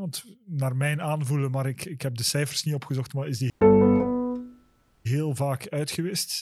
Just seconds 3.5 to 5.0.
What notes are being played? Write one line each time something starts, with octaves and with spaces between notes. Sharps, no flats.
G1 A4
B3
B3